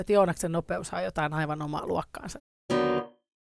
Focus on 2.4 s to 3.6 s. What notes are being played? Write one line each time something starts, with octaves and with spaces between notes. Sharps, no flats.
D#2 D3 F#3 B3 D#4